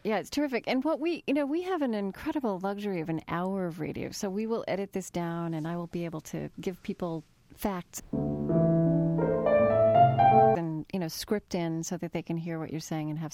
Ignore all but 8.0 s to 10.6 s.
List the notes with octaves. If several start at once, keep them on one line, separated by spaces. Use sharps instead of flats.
D2
E3
D4
A#4
A3 C5
D5
A2
E5
C3 F5
G5
A3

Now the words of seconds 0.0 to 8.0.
Yeah, it's terrific. And what we, you know, we have an incredible luxury of an hour of radio. So we will edit this down and I will be able to give people facts